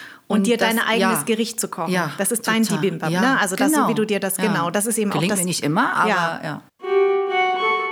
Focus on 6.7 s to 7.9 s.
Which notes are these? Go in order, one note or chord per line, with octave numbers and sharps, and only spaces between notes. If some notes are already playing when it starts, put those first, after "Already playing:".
F#4 G4
F#4 F#5
A4 C#6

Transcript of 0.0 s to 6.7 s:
Und, dir das- dein eigenes ja. Gericht zu kochen. Ja, das ist dein. Bibimbap, Ja, ne? Also das so genau. wie du dir das genau. Das ist eben Gelingt auch das. mir nicht immer, aber ja.